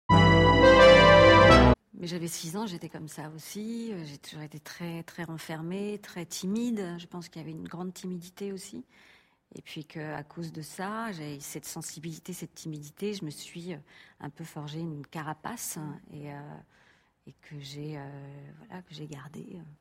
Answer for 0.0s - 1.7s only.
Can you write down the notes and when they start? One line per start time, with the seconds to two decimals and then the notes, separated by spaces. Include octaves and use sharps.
0.09 A1 G2 E3 B5
0.62 C5
0.78 D5
1.48 C2 B2 E5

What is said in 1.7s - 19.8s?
mais j'avais 6 ans, j'étais comme ça aussi. J'ai toujours été très, très renfermée, très timide. Je pense qu'il y avait une grande timidité aussi. Et puis qu'à cause de ça, j'ai cette sensibilité, cette timidité, je me suis euh, un peu forgé une carapace et, euh, que j'ai euh, voilà, que j'ai gardé